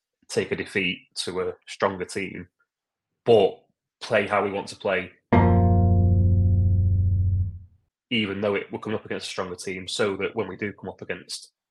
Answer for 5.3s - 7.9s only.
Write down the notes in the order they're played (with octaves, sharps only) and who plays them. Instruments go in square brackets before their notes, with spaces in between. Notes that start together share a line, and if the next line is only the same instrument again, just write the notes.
[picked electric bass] D#1 F#2 F3 A#3